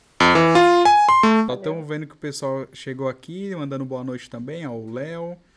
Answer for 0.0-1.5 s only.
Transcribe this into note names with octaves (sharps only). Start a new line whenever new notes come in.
F2
E3
F4
G#5
C6
A3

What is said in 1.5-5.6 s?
Valeu. Ó, estamos vendo que o pessoal chegou aqui, mandando boa noite também, ó, o Léo.